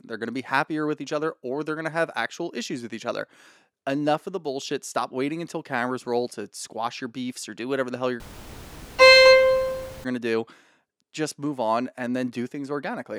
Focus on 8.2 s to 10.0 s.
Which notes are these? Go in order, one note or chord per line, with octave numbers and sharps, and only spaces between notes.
C5